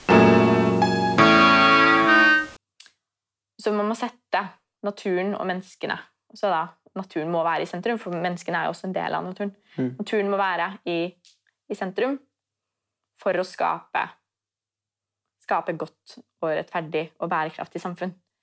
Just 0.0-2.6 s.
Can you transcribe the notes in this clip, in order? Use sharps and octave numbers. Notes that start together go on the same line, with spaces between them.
F#2 A#2 G#3 A3 E7
G#5
E2 A2 C#4
D#4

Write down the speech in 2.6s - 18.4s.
Så man må sette naturen og menneskene så da naturen må være i sentrum, for menneskene er jo også en del av naturen. Mm. Naturen må være i, i, sentrum for å skape skape godt og rettferdig og bærekraftig samfunn,